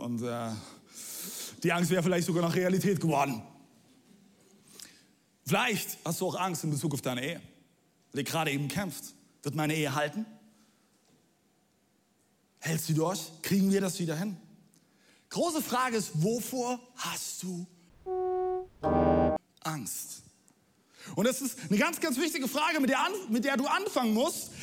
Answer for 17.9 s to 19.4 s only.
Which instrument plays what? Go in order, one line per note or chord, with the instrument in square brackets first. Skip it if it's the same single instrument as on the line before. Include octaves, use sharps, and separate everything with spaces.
[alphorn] F#4
[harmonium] E2 [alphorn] D3 [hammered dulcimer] D#3 G3